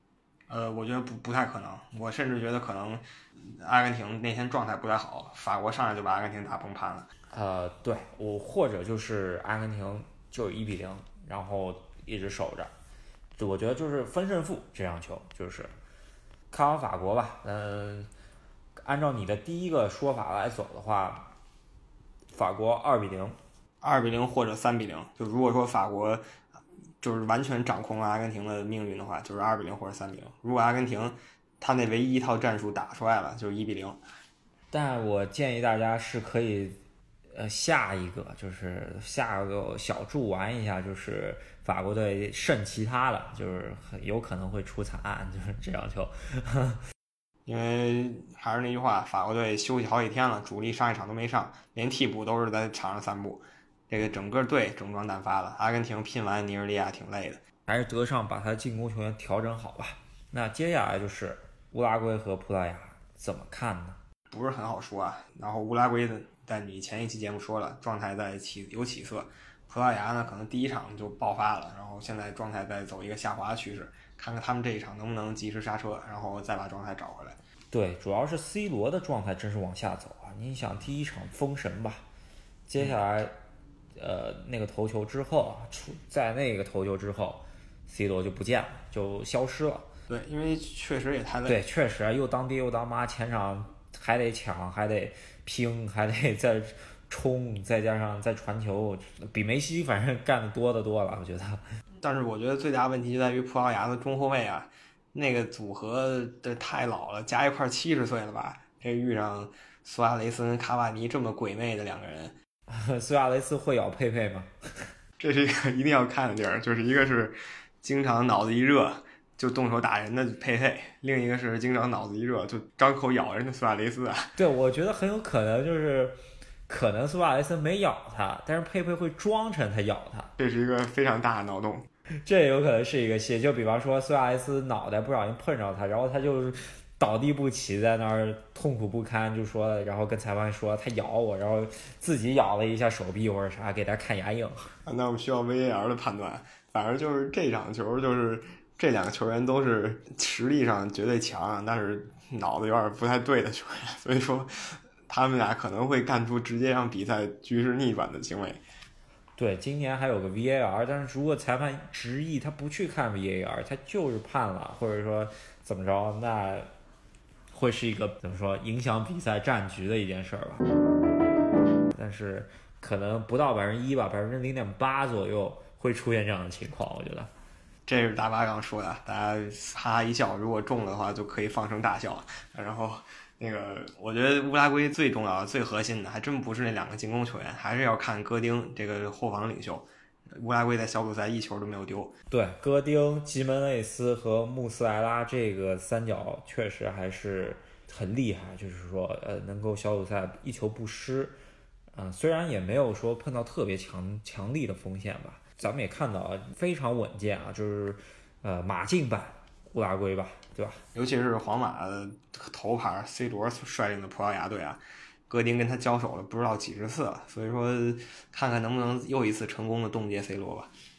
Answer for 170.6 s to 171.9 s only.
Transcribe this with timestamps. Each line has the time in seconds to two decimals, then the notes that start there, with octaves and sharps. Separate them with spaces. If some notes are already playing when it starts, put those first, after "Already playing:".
Already playing: E2 C3 D#3 F#3 C4
170.70 D4
170.86 D#4
171.03 E4
171.20 E4
171.36 D#4
171.52 A2 E3 G3 D4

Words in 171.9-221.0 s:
但是可能不到百分之一吧，百分之零点八左右会出现这样的情况，我觉得。这是大巴刚说的，大家哈哈一笑，如果中了的话就可以放声大笑。然后那个，我觉得乌拉圭最重要的、最核心的，还真不是那两个进攻球员，还是要看戈丁这个后防领袖。乌拉圭在小组赛一球都没有丢。对，戈丁、吉门内斯和穆斯莱拉这个三角确实还是很厉害，就是说，呃，能够小组赛一球不失。嗯，虽然也没有说碰到特别强强力的锋线吧。咱们也看到啊，非常稳健啊，就是呃马竞版乌拉圭吧，对吧？尤其是皇马的 头牌 C 罗率领的葡萄牙队啊，戈丁跟他交手了不知道几十次了，所以说 看看能不能又一次成功的冻结 C 罗吧。